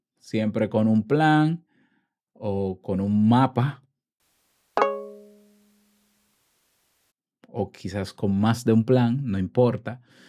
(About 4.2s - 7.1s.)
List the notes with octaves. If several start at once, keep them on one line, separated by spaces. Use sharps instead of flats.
G#3 C#5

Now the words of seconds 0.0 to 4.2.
siempre con un plan o con un mapa,